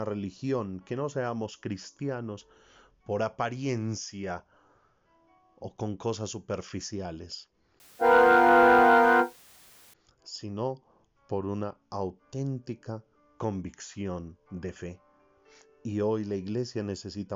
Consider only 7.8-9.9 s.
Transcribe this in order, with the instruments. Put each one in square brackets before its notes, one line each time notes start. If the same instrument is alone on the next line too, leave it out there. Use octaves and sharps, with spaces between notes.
[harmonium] B3 F4 A#4 B4 F5 G5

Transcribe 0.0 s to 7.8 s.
religión, que no seamos cristianos por apariencia o con cosas superficiales,